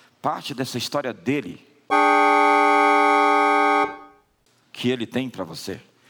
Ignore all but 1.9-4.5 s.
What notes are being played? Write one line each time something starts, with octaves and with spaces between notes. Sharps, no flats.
D4 G#4 G5 C#6